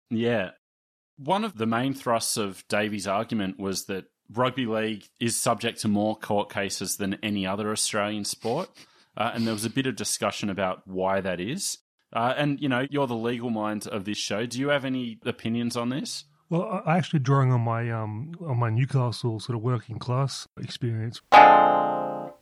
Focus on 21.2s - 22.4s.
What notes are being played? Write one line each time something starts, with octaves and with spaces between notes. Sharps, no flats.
D3 F3 G#3 C4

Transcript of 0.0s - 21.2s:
Yeah. One of the main thrusts of Davies' argument was that rugby league is subject to more court cases than any other Australian sport. Uh, and there was a bit of discussion about why that is. Uh, and, you know, you're the legal mind of this show. Do you have any opinions on this? Well, I actually drawing on my um on my Newcastle sort of working class experience